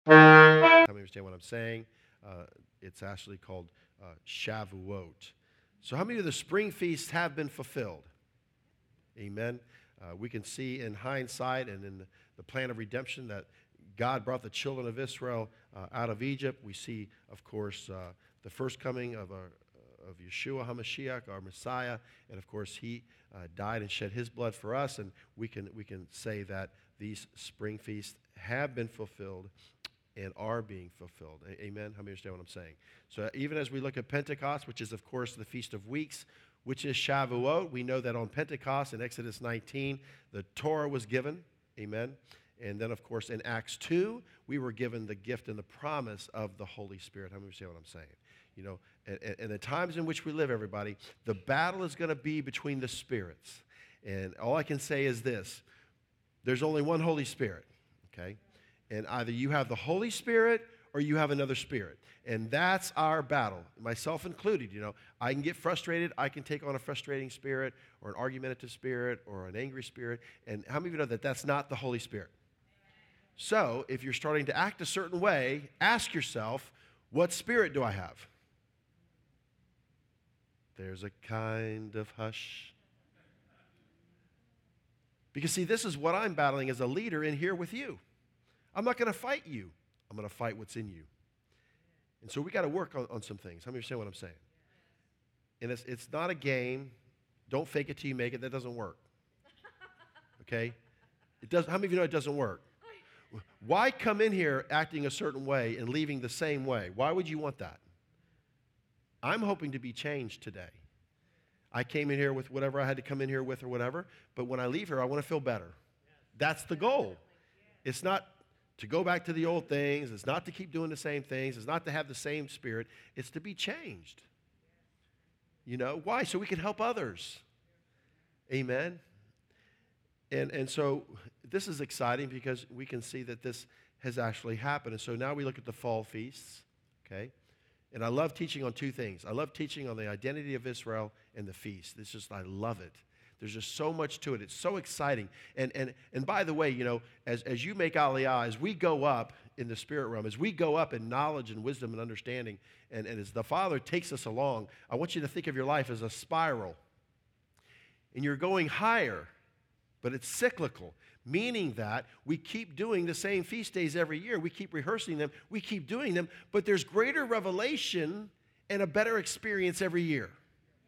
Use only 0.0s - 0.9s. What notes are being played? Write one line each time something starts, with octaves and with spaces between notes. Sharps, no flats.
D#3
E4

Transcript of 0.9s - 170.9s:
How many understand what I'm saying? Uh, it's actually called uh, Shavuot. So, how many of the spring feasts have been fulfilled? Amen. Uh, we can see in hindsight and in the, plan of redemption that God brought the children of Israel uh, out of Egypt. We see, of course, uh, the first coming of, our, uh, of Yeshua HaMashiach, our Messiah. And of course, he uh, died and shed his blood for us. And we can, we can say that these spring feasts have been fulfilled and are being fulfilled. Amen? How many understand what I'm saying? So even as we look at Pentecost, which is, of course, the Feast of Weeks, which is Shavuot, we know that on Pentecost in Exodus 19, the Torah was given. Amen? And then, of course, in Acts 2, we were given the gift and the promise of the Holy Spirit. How many understand what I'm saying? You know, and the times in which we live, everybody, the battle is going to be between the spirits. And all I can say is this there's only one Holy Spirit, okay? And either you have the Holy Spirit or you have another spirit. And that's our battle, myself included. You know, I can get frustrated. I can take on a frustrating spirit or an argumentative spirit or an angry spirit. And how many of you know that that's not the Holy Spirit? So if you're starting to act a certain way, ask yourself, what spirit do I have? There's a kind of hush. Because, see, this is what I'm battling as a leader in here with you. I'm not going to fight you, I'm going to fight what's in you. And so we got to work on, on some things. How many understand what I'm saying? And it's, it's not a game. Don't fake it till you make it. That doesn't work. Okay? It does, how many of you know it doesn't work? Why come in here acting a certain way and leaving the same way? Why would you want that? I'm hoping to be changed today. I came in here with whatever I had to come in here with or whatever, but when I leave here, I want to feel better. That's the goal. It's not to go back to the old things, it's not to keep doing the same things, it's not to have the same spirit, it's to be changed. You know, why? So we can help others. Amen. And, and so this is exciting because we can see that this has actually happened. And so now we look at the fall feasts, okay? And I love teaching on two things. I love teaching on the identity of Israel and the feast. This just, I love it. There's just so much to it. It's so exciting. And, and, and by the way, you know, as, as you make Aliyah, as we go up in the spirit realm, as we go up in knowledge and wisdom and understanding, and, and as the Father takes us along, I want you to think of your life as a spiral. And you're going higher but it's cyclical, meaning that we keep doing the same feast days every year. We keep rehearsing them, we keep doing them, but there's greater revelation and a better experience every year.